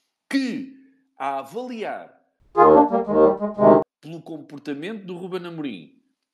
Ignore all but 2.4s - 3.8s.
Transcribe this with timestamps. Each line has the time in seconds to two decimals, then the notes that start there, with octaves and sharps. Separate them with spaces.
2.57 D#2 D#3 F4 G#4
2.74 A#3 D4
2.90 G3 A#3
3.07 D#2 D#3 G#3
3.24 G3
3.40 G#3
3.57 D2 C3 D#3 G#3